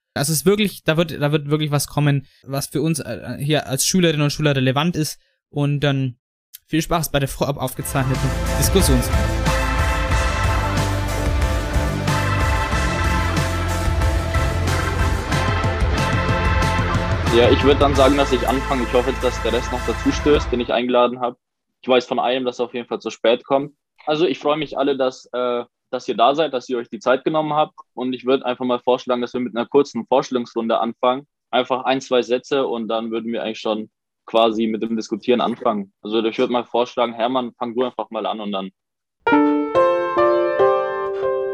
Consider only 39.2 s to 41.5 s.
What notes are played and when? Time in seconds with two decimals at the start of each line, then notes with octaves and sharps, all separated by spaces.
39.27 A#4
39.32 D4 A4
39.75 F4 C5
40.17 F4 D5
40.59 G4 C5
41.23 C5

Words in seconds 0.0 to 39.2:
Also es ist wirklich, da wird, da wird wirklich was kommen, was für uns äh, hier als Schülerinnen und Schüler relevant ist. Und dann viel Spaß bei der vorab aufgezeichneten Diskussionsrunde. Ja, ich würde dann sagen, dass ich anfange. Ich hoffe jetzt, dass der Rest noch dazu stößt, den ich eingeladen habe. Ich weiß von einem, dass er auf jeden Fall zu spät kommt. Also ich freue mich alle, dass, äh, dass ihr da seid, dass ihr euch die Zeit genommen habt. Und ich würde einfach mal vorschlagen, dass wir mit einer kurzen Vorstellungsrunde anfangen. Einfach ein, zwei Sätze und dann würden wir eigentlich schon quasi mit dem Diskutieren anfangen. Also ich würde mal vorschlagen, Hermann, fang du einfach mal an und dann,